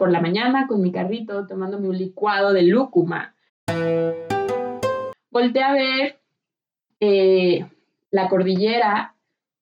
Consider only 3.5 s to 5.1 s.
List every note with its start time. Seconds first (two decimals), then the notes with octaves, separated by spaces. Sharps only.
3.68 E3
4.30 G4
4.48 B3
4.83 C5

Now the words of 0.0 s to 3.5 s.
por la mañana con mi carrito, tomándome un licuado de lúcuma.